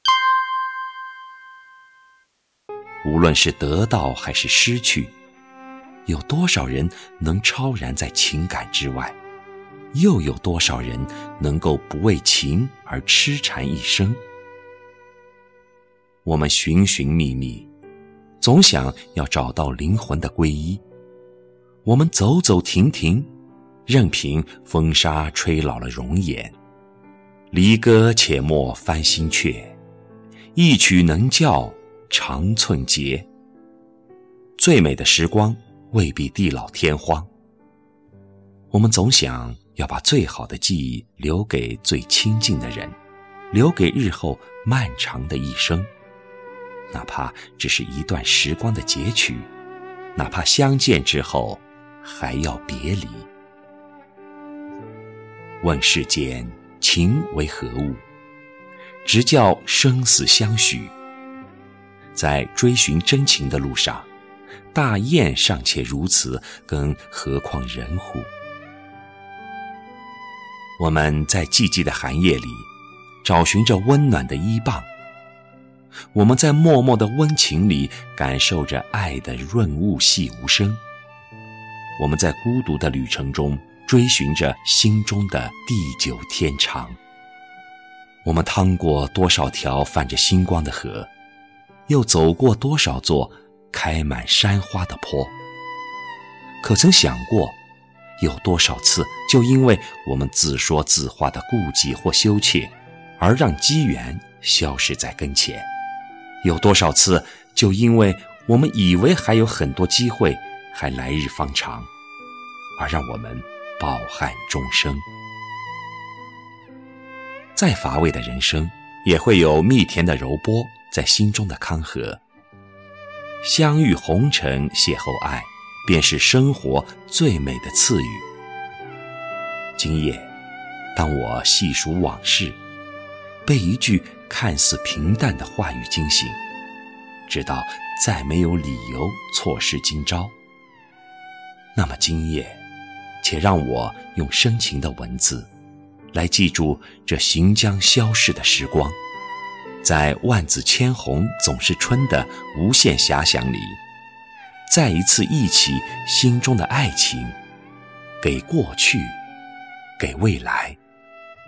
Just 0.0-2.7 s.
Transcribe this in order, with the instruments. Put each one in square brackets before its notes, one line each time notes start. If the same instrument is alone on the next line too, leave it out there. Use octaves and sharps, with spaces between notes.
[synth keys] C6 G6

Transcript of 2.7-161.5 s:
无论是得到还是失去，有多少人能超然在情感之外？又有多少人能够不为情而痴缠一生？我们寻寻觅觅，总想要找到灵魂的皈依。我们走走停停，任凭风沙吹老了容颜。离歌且莫翻新阙，一曲能教。长寸节，最美的时光未必地老天荒。我们总想要把最好的记忆留给最亲近的人，留给日后漫长的一生，哪怕只是一段时光的截取，哪怕相见之后还要别离。问世间情为何物，直教生死相许。在追寻真情的路上，大雁尚且如此，更何况人乎？我们在寂寂的寒夜里，找寻着温暖的依傍；我们在默默的温情里，感受着爱的润物细无声；我们在孤独的旅程中，追寻着心中的地久天长。我们趟过多少条泛着星光的河？又走过多少座开满山花的坡？可曾想过，有多少次就因为我们自说自话的顾忌或羞怯，而让机缘消失在跟前？有多少次就因为我们以为还有很多机会，还来日方长，而让我们抱憾终生？再乏味的人生，也会有蜜甜的柔波。在心中的康和，相遇红尘，邂逅爱，便是生活最美的赐予。今夜，当我细数往事，被一句看似平淡的话语惊醒，知道再没有理由错失今朝。那么今夜，且让我用深情的文字，来记住这行将消逝的时光。在万紫千红总是春的无限遐想里，再一次忆起心中的爱情，给过去，给未来，